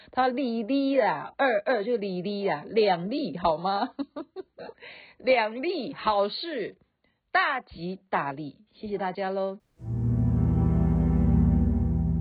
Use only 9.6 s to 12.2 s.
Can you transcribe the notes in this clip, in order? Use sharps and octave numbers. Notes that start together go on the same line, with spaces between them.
B1 E2 A#2 E3 G3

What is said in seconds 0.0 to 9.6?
他利利啊，二二就利利啊，两利好吗？两利好事，大吉大利，谢谢大家喽！